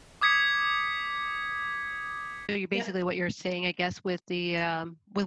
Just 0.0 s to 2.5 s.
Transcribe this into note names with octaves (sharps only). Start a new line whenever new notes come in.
D6 D#6 G#6 B6 C#7